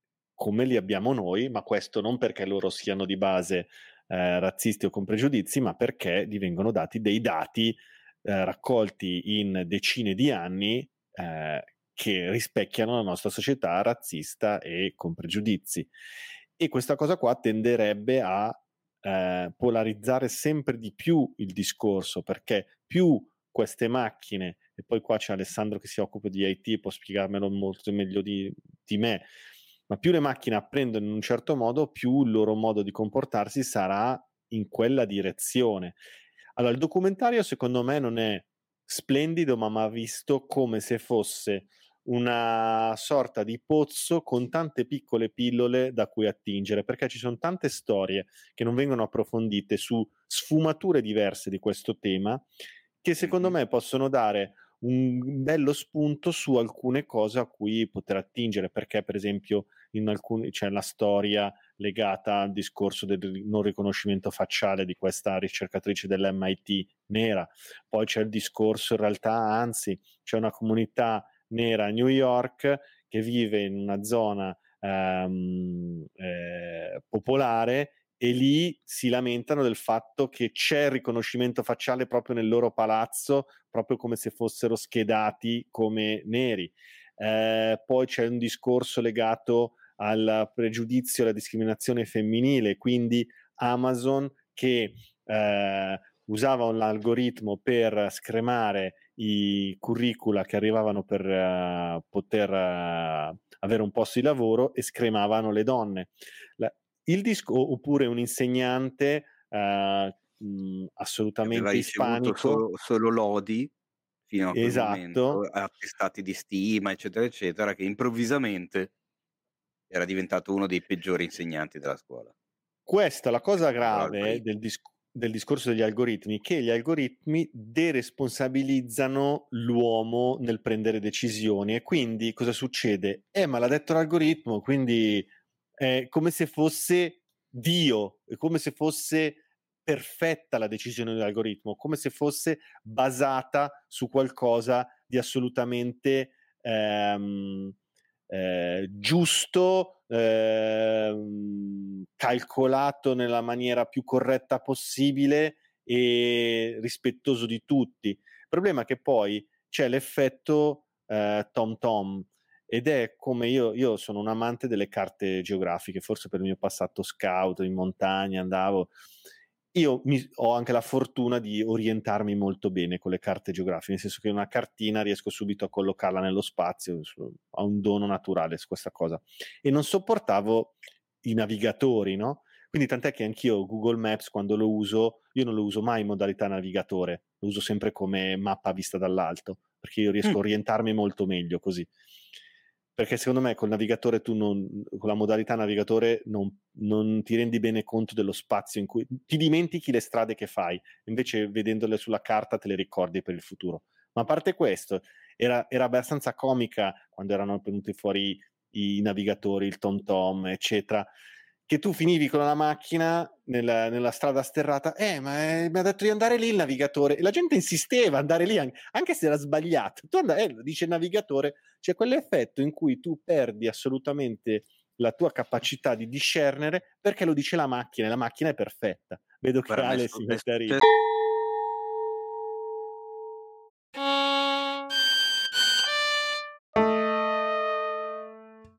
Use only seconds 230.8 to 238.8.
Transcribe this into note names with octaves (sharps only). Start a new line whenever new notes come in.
A4 G#5 A#5
C#4
G6
F#6 G6
D5
A3 D#5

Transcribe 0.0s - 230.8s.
come li abbiamo noi, ma questo non perché loro siano di base eh, razzisti o con pregiudizi, ma perché divengono dati dei dati eh, raccolti in decine di anni eh, che rispecchiano la nostra società razzista e con pregiudizi. E questa cosa qua tenderebbe a eh, polarizzare sempre di più il discorso, perché più queste macchine, e poi qua c'è Alessandro che si occupa di IT, può spiegarmelo molto meglio di, di me, ma più le macchine apprendono in un certo modo, più il loro modo di comportarsi sarà in quella direzione. Allora, il documentario secondo me non è splendido, ma mi ha visto come se fosse una sorta di pozzo con tante piccole pillole da cui attingere, perché ci sono tante storie che non vengono approfondite su sfumature diverse di questo tema che secondo me possono dare un bello spunto su alcune cose a cui poter attingere, perché per esempio in alcuni c'è la storia legata al discorso del non riconoscimento facciale di questa ricercatrice dell'MIT nera, poi c'è il discorso in realtà, anzi, c'è una comunità nera a New York che vive in una zona ehm, eh, popolare e lì si lamentano del fatto che c'è il riconoscimento facciale proprio nel loro palazzo, proprio come se fossero schedati come neri. Eh, poi c'è un discorso legato al pregiudizio e alla discriminazione femminile, quindi Amazon che eh, usava un algoritmo per scremare i curricula che arrivavano per uh, poter uh, avere un posto di lavoro e scremavano le donne. La, il disco oppure un insegnante eh, mh, assolutamente ispanico solo, solo lodi fino a quel esatto. momento, attestati di stima eccetera eccetera che improvvisamente era diventato uno dei peggiori insegnanti della scuola questa la cosa grave del, dis- del discorso degli algoritmi che gli algoritmi deresponsabilizzano l'uomo nel prendere decisioni e quindi cosa succede? Eh ma l'ha detto l'algoritmo quindi è come se fosse Dio, come se fosse perfetta la decisione dell'algoritmo, come se fosse basata su qualcosa di assolutamente ehm, eh, giusto, ehm, calcolato nella maniera più corretta possibile e rispettoso di tutti. Il problema è che poi c'è l'effetto eh, Tom Tom, ed è come io, io sono un amante delle carte geografiche, forse per il mio passato scout in montagna andavo io mi, ho anche la fortuna di orientarmi molto bene con le carte geografiche, nel senso che una cartina riesco subito a collocarla nello spazio, ho un dono naturale su questa cosa. E non sopportavo i navigatori, no? Quindi tant'è che anch'io Google Maps quando lo uso, io non lo uso mai in modalità navigatore, lo uso sempre come mappa vista dall'alto, perché io riesco mm. a orientarmi molto meglio così perché secondo me col navigatore tu non, con la modalità navigatore non, non, ti rendi bene conto dello spazio in cui ti dimentichi le strade che fai, invece vedendole sulla carta te le ricordi per il futuro. Ma a parte questo, era, era abbastanza comica quando erano venuti fuori i navigatori, il TomTom, eccetera, che tu finivi con la macchina nella, nella strada sterrata, eh, ma eh, mi ha detto di andare lì il navigatore, e la gente insisteva andare lì, anche, anche se era sbagliato. Tu andai, eh, dice il navigatore, c'è quell'effetto in cui tu perdi assolutamente la tua capacità di discernere perché lo dice la macchina e la macchina è perfetta. Vedo che Guarda, Ale si mette a ridere.